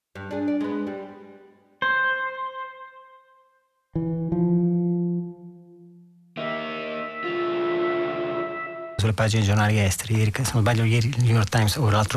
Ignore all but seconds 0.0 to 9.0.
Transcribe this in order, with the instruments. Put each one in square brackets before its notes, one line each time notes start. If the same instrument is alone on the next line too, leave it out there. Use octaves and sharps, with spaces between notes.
[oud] G2
D4 G#4
D5
G#3 B3
G3
[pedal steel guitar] C5
[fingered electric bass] E3
F3
[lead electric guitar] A#3 D#4 [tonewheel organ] E5
[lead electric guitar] D2 F4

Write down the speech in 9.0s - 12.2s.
sulle pagine dei giornali esteri. Ieri, se non sbaglio ieri il New York Times o l'altro